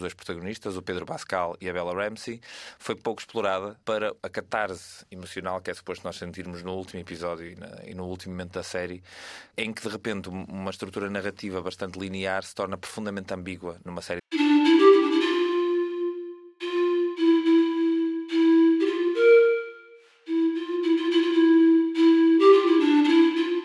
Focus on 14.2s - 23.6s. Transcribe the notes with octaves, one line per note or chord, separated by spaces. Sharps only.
E4
D4
E4
G4
E4
D4
E4
F4
F4
E4
E4
E4
G4
F4
A#4
E4
F4
E4
F4
E4
F4
E4
E4
G4
F4
E4
D4
D4
E4
F4